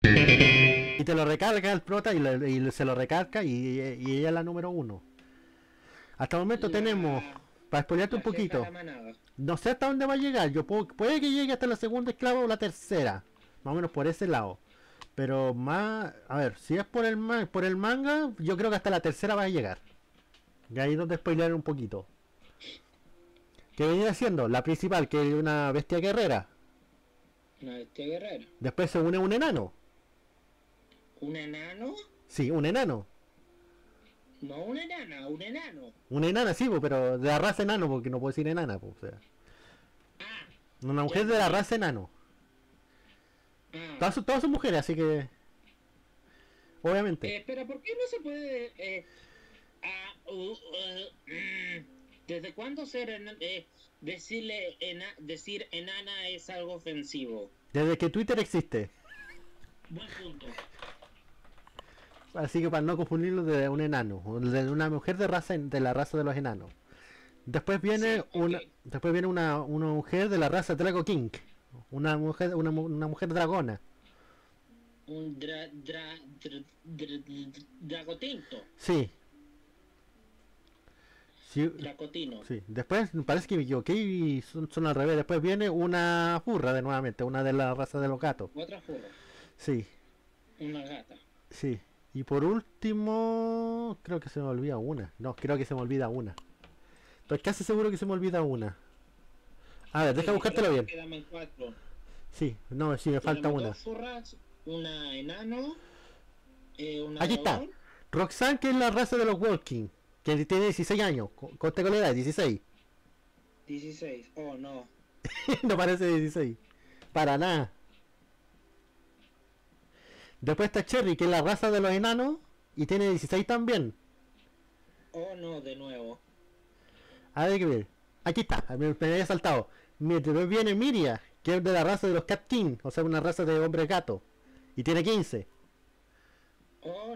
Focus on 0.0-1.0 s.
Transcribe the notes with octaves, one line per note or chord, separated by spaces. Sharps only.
G#2
D3
B2
C3